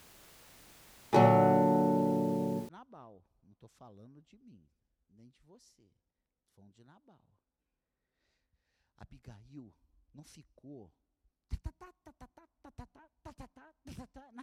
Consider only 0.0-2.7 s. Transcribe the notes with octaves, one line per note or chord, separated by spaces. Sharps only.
A#2 D3 F#3